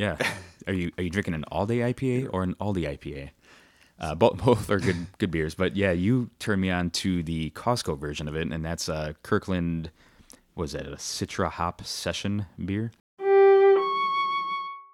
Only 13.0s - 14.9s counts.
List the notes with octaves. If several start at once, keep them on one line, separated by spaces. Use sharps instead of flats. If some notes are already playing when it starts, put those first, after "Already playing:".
G4
C#6